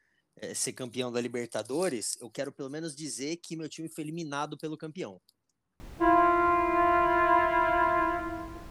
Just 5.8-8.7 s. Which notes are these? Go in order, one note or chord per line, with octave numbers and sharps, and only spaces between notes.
E4 F4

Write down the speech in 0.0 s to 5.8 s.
é, ser campeão da Libertadores, eu quero pelo menos dizer que meu time foi eliminado pelo campeão.